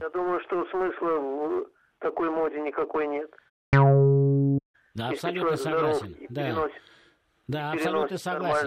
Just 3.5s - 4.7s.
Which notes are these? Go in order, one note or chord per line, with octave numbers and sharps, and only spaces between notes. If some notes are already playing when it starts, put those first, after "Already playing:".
C#3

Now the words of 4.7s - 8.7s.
Да, Если абсолютно согласен. Да. Переносит да, абсолютно согласен.